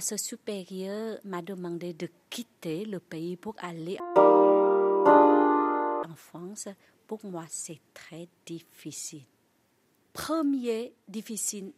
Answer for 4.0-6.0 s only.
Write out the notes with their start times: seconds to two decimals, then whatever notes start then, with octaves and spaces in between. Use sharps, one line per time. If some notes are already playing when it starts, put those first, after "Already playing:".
Already playing: F4
4.16 G3 A#3 D#4
5.05 D4 F4 G#4 D#5